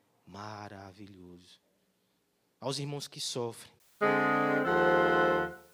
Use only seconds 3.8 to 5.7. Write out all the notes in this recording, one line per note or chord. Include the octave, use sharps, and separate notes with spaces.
D3 G#3 C4
D#2 F3 G#3 A4 C5 F#5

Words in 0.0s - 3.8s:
maravilhoso. Aos irmãos que sofrem,